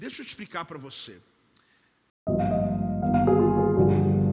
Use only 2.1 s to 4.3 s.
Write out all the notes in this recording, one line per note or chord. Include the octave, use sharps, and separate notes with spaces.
G#1 G2 F3 A#3 D#5
F5
D#5
G1 G2 D#3 A#3 F5
F5
G#4
F4
G#4
G2 D3 F3 G#4